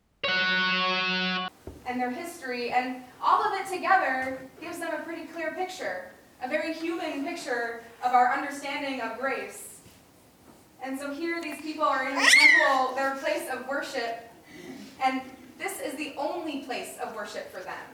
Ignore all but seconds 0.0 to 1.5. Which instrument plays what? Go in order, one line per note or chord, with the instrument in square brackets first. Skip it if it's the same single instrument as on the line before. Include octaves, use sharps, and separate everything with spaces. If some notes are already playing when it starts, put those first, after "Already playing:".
[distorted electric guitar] C#5 F#5